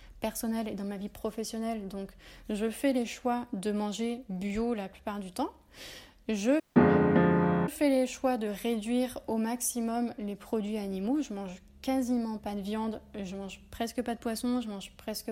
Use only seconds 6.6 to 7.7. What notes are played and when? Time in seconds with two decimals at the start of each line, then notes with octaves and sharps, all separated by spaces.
6.76 G1 F2 D3 F3 G#3
7.16 F3